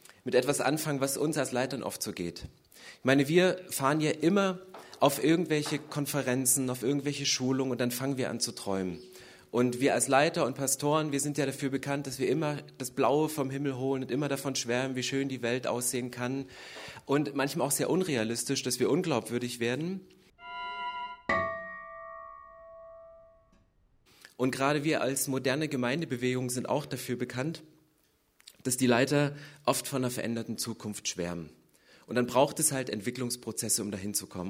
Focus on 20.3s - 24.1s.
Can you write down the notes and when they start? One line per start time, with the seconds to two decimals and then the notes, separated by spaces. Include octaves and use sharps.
20.42 F5 B5
21.29 E5 C#6 D6 A#6 B6 C#7